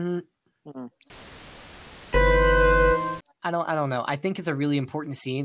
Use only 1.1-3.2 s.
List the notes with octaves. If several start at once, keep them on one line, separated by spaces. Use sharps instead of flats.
G1 E3 D#4 B4 C5